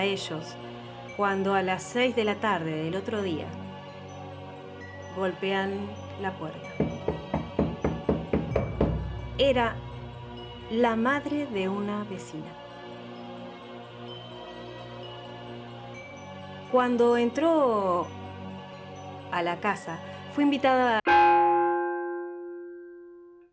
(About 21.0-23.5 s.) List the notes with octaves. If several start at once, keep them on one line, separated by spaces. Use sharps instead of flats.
F4 C5 G#5